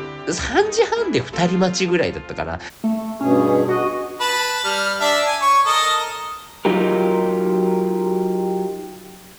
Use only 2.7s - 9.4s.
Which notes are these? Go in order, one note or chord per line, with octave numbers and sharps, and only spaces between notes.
A3
G2 B2 C#4 G#4
F#4 D#5
B4 A5 B5
G3 F6
D4 E5
G#5
C#5 C#6
A4 A#4 D#5
F#3 D#4 F4 G4 A#4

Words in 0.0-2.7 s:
3時半で2人待ちぐらいだったかな。